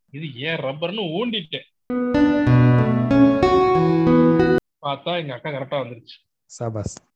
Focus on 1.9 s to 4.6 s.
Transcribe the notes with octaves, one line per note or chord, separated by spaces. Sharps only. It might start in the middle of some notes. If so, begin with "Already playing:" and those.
Already playing: B3
D4
B2
A3
C#4
F#4
E3
B3
F#4